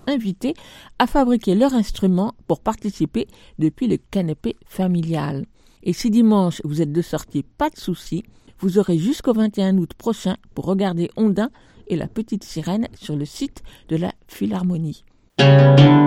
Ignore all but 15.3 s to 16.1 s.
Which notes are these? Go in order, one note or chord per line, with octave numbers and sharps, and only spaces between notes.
C#3 G3 C#4
B3
D3 E3 D4